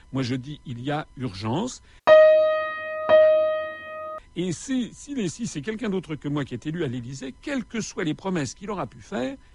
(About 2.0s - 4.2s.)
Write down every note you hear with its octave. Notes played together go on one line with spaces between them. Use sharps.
D#5
D#5